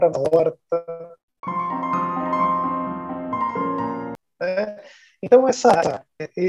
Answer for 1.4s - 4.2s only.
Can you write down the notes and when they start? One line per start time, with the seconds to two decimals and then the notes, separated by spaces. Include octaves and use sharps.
1.43 C#6
1.47 F3 C6
1.59 C#6
1.70 C4 D#4 A#5
1.83 C6
1.93 F3 D#6
2.16 C4 D#4
2.26 A#5
2.33 C6
2.40 F3 C#6
2.64 C4 D#4
2.87 F3
3.09 C4 D#4
3.32 A#2 C6
3.41 A#5
3.49 C6
3.55 F3 A#3 C#4
3.78 A#2 A#5